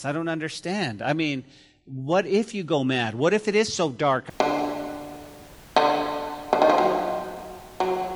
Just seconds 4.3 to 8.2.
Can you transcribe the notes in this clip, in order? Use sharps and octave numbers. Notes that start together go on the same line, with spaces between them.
D3
D3
D3
D#3
F3
F#3
F#3